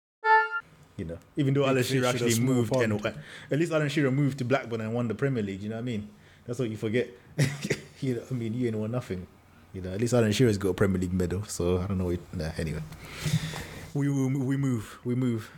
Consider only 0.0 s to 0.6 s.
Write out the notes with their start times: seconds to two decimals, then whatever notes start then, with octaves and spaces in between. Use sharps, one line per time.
0.24 A4 F6